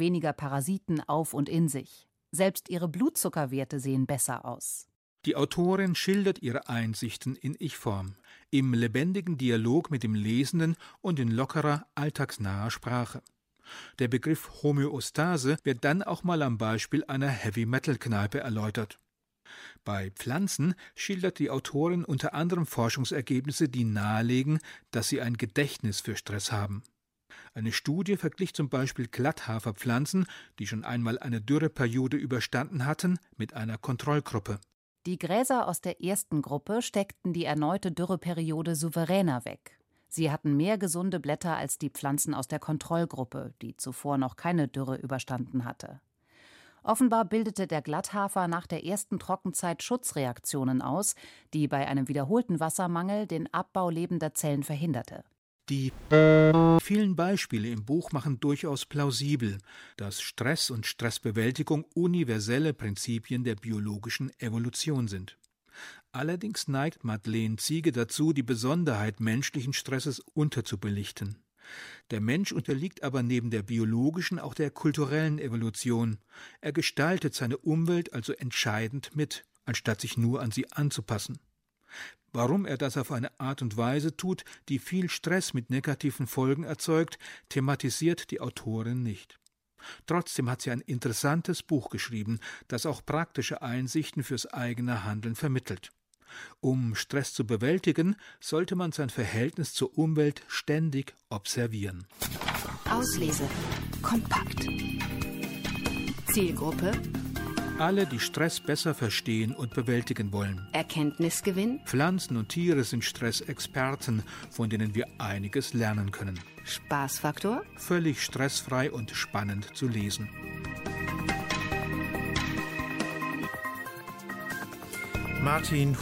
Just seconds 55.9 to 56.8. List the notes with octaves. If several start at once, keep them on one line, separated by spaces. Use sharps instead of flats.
D#3
E3